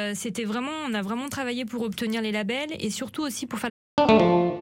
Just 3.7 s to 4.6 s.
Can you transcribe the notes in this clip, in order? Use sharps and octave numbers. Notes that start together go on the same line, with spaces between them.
D4
A3
F3